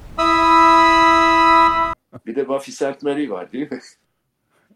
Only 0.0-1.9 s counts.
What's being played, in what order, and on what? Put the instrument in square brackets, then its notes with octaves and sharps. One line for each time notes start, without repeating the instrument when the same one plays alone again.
[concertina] E4 E5 B5 D#6 E6